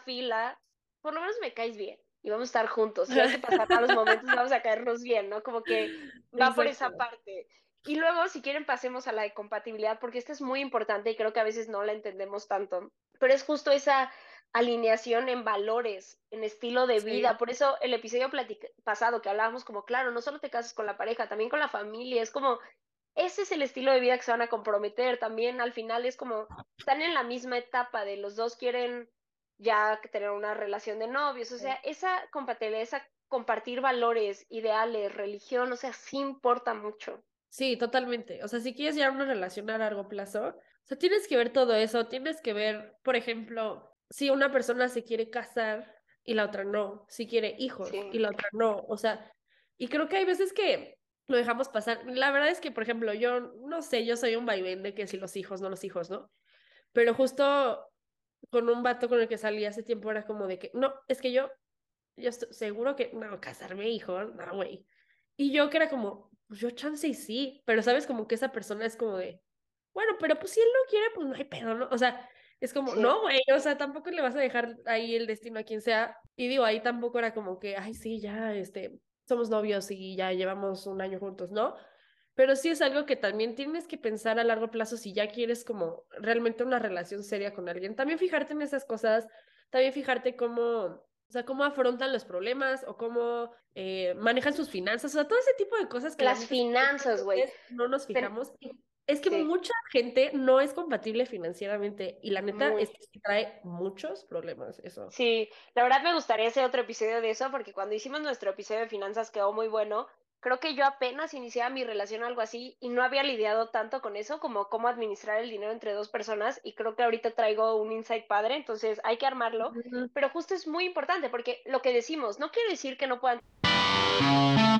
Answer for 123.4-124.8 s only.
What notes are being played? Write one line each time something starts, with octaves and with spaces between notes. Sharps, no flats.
B4 D5
C#3
A3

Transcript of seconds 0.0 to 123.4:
fila, por lo menos me caes bien y vamos a estar juntos. Hay que pasar malos momentos, vamos a caernos bien, ¿no? Como que va por esa parte. Y luego, si quieren, pasemos a la de compatibilidad, porque esta es muy importante y creo que a veces no la entendemos tanto. Pero es justo esa alineación en valores, en estilo de vida. Por eso el episodio pasado que hablábamos como, claro, no solo te casas con la pareja, también con la familia. Es como, ese es el estilo de vida que se van a comprometer. También al final es como, están en la misma etapa de los dos quieren ya tener una relación de novios. O sea, esa compatibilidad, esa compartir valores, ideales, religión, o sea, sí importa mucho. Sí, totalmente. O sea, si quieres llevar una relación a largo plazo, o sea, tienes que ver todo eso, tienes que ver, por ejemplo, si una persona se quiere casar y la otra no, si quiere hijos y la otra no, o sea, y creo que hay veces que lo dejamos pasar. La verdad es que, por ejemplo, yo no sé, yo soy un vaivén de que si los hijos, no los hijos, ¿no? Pero justo con un vato con el que salí hace tiempo era como de que, no, es que yo, yo estoy seguro que, no, casarme, hijo, no, güey. Y yo que era como, pues yo chance y sí, pero sabes como que esa persona es como de, bueno, pero pues si él no quiere, pues no hay pedo, ¿no? O sea, es como, no, güey, o sea, tampoco le vas a dejar ahí el destino a quien sea. Y digo, ahí tampoco era como que, ay, sí, ya, este, somos novios y ya llevamos un año juntos, ¿no? Pero sí es algo que también tienes que pensar a largo plazo si ya quieres como realmente una relación seria con alguien. También fijarte en esas cosas, también fijarte cómo, o sea, cómo afrontan los problemas o cómo eh, manejan sus finanzas, o sea, todo ese tipo de cosas que... Las finanzas, güey. No nos fijamos. Es que mucha gente no es compatible financieramente y la neta es que trae muchos problemas eso. Sí, la verdad me gustaría hacer otro episodio de eso porque cuando hicimos nuestro episodio de finanzas quedó muy bueno creo que yo apenas iniciaba mi relación o algo así y no había lidiado tanto con eso como cómo administrar el dinero entre dos personas y creo que ahorita traigo un insight padre, entonces hay que armarlo, pero justo es muy importante porque lo que decimos no quiere decir que no puedan